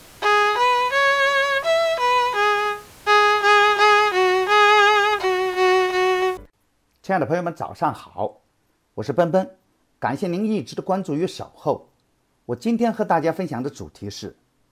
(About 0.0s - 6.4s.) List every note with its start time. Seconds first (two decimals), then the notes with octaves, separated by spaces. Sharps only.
0.22 G#4
0.58 B4
0.92 C#5
1.64 E5
2.00 B4
2.35 G#4
3.07 G#4
3.43 G#4
3.78 G#4
4.13 F#4
4.49 G#4
5.21 F#4
5.56 F#4
5.92 F#4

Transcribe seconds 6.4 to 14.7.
亲爱的朋友们，早上好，我是奔奔，感谢您一直的关注与守候。我今天和大家分享的主题是：